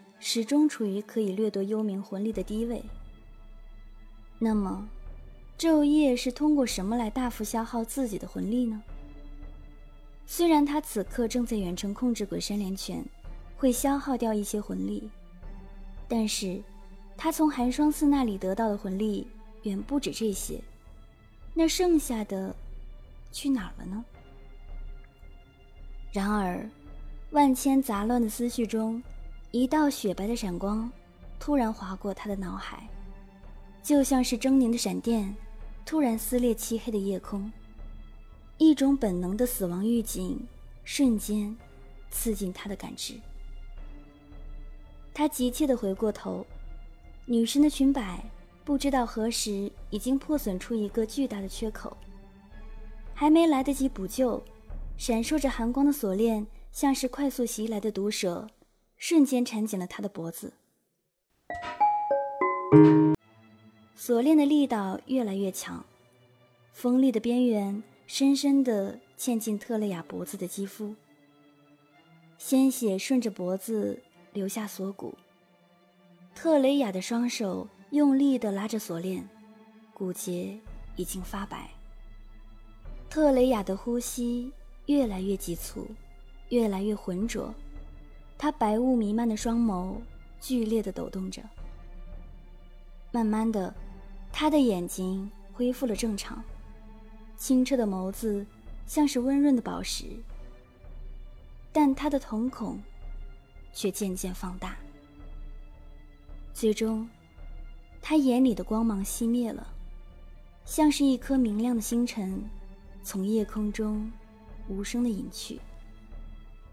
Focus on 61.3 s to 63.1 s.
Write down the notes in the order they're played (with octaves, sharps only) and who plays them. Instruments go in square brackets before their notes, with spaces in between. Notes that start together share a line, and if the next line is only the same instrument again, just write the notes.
[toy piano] F5
G#5
C#5
F#4
[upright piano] D#3 [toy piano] G#4